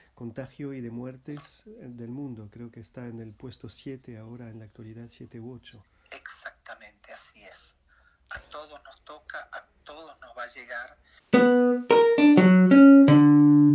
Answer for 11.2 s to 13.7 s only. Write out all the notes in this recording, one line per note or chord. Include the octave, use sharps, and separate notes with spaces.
B3
A#4
D4
F#3
C#4
D3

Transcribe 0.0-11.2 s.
contagio y de muertes eh, del mundo. Creo que está en el puesto 7 ahora, en la actualidad 7 u 8. Exactamente todos nos toca, a todos nos va a llegar